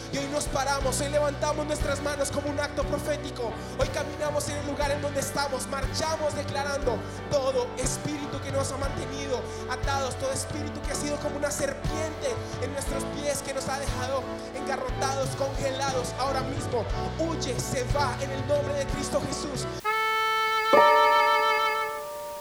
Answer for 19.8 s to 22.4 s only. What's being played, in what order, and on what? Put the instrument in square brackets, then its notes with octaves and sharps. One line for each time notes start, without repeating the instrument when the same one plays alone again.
[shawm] A4
[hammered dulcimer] D5 A#5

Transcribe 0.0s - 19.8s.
Y hoy nos paramos, hoy levantamos nuestras manos como un acto profético, hoy caminamos en el lugar en donde estamos, marchamos declarando todo espíritu que nos ha mantenido atados, todo espíritu que ha sido como una serpiente en nuestros pies que nos ha dejado engarrotados, congelados, ahora mismo huye, se va en el nombre de Cristo Jesús.